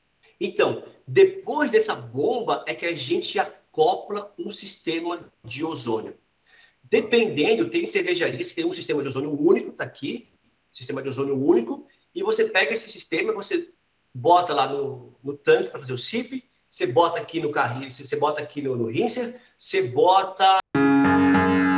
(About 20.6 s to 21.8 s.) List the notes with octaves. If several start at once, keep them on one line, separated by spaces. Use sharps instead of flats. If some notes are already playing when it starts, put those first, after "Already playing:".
C#3
F#2
F#2